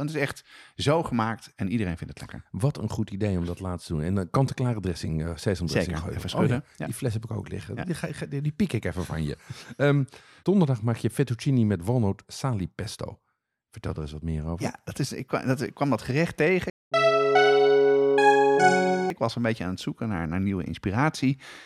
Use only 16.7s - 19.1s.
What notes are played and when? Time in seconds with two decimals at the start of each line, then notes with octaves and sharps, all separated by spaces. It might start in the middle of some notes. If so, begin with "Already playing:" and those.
16.94 C#3 E5
17.35 F#5
18.18 G#5
18.59 F#3 F#5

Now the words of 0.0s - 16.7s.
En het is echt zo gemaakt en iedereen vindt het lekker. Wat een goed idee om dat laten doen. En dan kant-en-klare dressing, eh sesamdressing Zeker, gooien. even schudden. Oh ja. Die fles heb ik ook liggen. Die, ga, ga- die piek ik even van je. Ehm, donderdag maak je fettuccine met walnoot sali pesto. Vertel er eens wat meer over. Ja, dat is, ik, kwam, dat, kwam dat gerecht tegen.